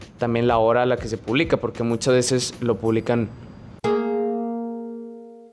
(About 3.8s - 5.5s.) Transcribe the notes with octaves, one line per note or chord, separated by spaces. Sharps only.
A#3 G#4